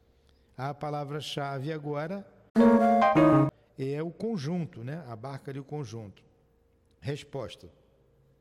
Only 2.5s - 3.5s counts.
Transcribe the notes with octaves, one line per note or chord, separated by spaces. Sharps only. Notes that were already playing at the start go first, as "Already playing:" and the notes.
A3 A#3 C#5
F5
D#5 G5 C6
D#3 D#4 E4 C#5
C#3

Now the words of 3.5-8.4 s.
é o conjunto, né? Abarca-lhe o conjunto. Resposta.